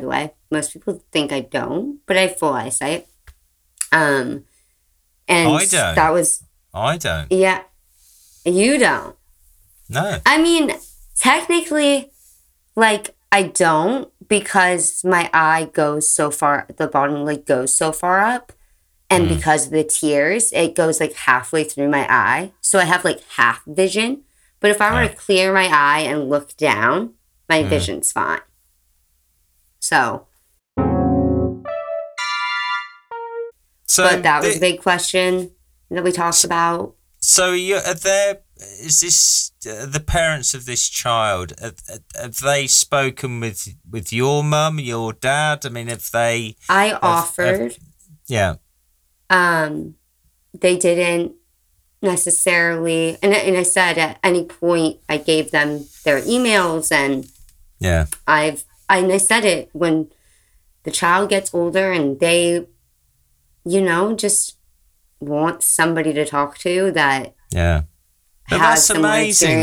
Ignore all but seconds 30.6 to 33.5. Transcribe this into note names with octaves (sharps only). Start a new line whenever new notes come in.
E2 A2 C#3 F#3 C4 C#4
D5 E5
B5 D6 F6 A6 B6 C7
A#4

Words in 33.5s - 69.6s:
So but that was a big question that we talked about. So you are there? Is this uh, the parents of this child? Have, have they spoken with with your mum, your dad? I mean, have they? I offered. Yeah, um, they didn't necessarily, and, and I said at any point I gave them their emails and yeah, I've, and I said it when the child gets older and they, you know, just want somebody to talk to that yeah. But has that's amazing,